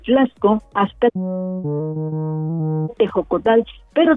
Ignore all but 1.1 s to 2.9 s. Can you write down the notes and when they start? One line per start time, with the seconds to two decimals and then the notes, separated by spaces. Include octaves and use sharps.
1.15 F#3
1.64 D3
1.80 D#3
1.96 D#3
2.12 D#3
2.49 E3
2.60 D#3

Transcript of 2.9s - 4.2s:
Tejocotal, pero